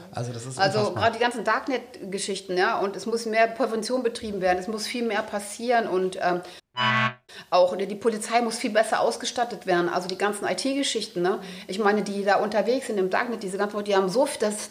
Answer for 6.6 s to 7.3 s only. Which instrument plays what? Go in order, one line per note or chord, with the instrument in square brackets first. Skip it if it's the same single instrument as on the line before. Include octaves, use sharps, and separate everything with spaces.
[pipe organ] B2 A3 B5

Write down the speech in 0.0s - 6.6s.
Also das ist Also gerade die ganzen Darknet-Geschichten, ja, und es muss mehr Prävention betrieben werden, es muss viel mehr passieren und ähm,